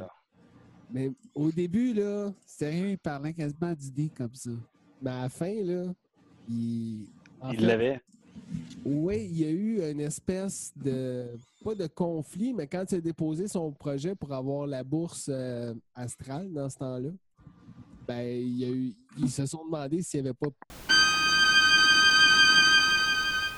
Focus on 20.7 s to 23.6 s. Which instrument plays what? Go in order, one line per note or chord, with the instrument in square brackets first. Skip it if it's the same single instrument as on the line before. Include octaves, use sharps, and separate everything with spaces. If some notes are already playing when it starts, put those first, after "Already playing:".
[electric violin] D#6 G6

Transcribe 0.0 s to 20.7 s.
là. Mais au début, là, Sérieux, il parlait quasiment d'idées comme ça. Mais à la fin, là, il... en Il fait, l'avait. Oui, il y a eu une espèce de, pas de conflit, mais quand il a déposé son projet pour avoir la bourse euh, astrale dans ce temps-là, ben, il y a eu, ils se sont demandé s'il n'avait pas